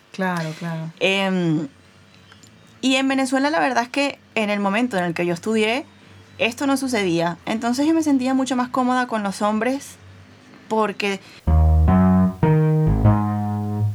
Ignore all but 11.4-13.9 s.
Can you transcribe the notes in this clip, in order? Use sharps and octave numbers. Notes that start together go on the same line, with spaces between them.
D#2
F#2
D#3
G#1
G#2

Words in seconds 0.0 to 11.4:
Claro, claro. Em, y en Venezuela la verdad es que en el momento en el que yo estudié, esto no sucedía. Entonces yo me sentía mucho más cómoda con los hombres porque